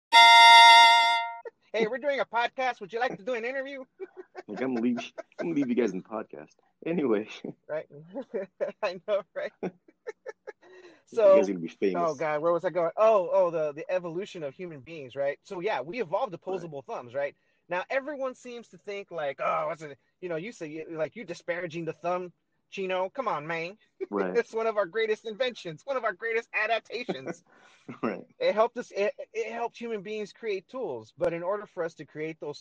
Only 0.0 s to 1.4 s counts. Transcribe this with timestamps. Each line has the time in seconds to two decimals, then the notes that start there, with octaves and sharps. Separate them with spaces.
0.13 F5 A#5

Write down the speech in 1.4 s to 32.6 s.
hey we're doing a podcast would you like to do an interview Like I'm gonna leave. I'm gonna leave you guys in the podcast. Anyway. right i know right you so guys gonna be famous. Oh God, where was I going? Oh, oh, the the evolution of human beings, right? So yeah, we evolved opposable thumbs, right? Now everyone seems to think like, oh, what's it? You know, you say like you're disparaging the thumb, Chino. Come on, man. Right. It's one of our greatest inventions, one of our greatest adaptations. Right. it helped us. It, it helped human beings create tools, but in order for us to create those